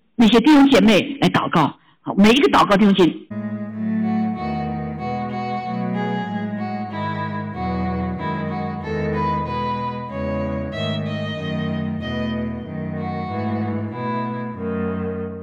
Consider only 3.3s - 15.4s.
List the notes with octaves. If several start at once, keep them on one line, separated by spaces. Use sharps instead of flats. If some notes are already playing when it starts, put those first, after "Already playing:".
Already playing: A2 G#3
A2 F#3 A3
F#4
E2 D#3 A3 F#4
B2 G#3 F#4
F#4
B2 F#3 A3
G#4
A2 G#3
F#4
G#2 D#3 G#3 E4
E2 B2 F#3 F#4
F#2 D#3 G#3 E4
F#4
E2 D#3 G#3 A4
B4
B2 G#3 B4
E2 C#3 G#3 C#5
G#2 D#3 A3 E5
D#5
F#2 D#3 A3
E2 B2 A3 D#5
F#2 D#3 A3
F#4
G#2 E3 A3
B2 A3 E4
F#2 D#3 A3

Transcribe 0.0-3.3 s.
那些弟兄姐妹来祷告。好，每一个祷告弟兄姐。